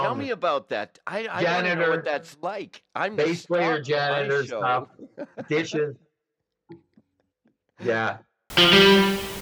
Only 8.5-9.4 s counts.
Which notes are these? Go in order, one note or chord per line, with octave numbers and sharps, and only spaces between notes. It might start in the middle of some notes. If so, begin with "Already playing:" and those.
F3
G3